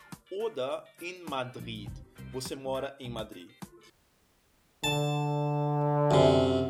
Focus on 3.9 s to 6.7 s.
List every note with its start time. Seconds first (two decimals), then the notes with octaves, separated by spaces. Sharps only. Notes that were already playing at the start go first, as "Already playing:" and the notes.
4.84 D3 A5
6.11 F#2 C3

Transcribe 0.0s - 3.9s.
Oder in Madrid? Você mora em Madrid.